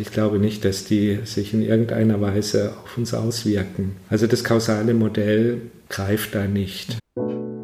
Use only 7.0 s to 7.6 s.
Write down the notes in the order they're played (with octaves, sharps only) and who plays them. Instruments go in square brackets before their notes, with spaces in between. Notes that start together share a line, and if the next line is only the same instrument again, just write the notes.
[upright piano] B2 A3 D4 B4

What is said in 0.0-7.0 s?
ich glaube nicht, dass die sich in irgendeiner Weise auf uns auswirken. Also das kausale Modell greift da nicht.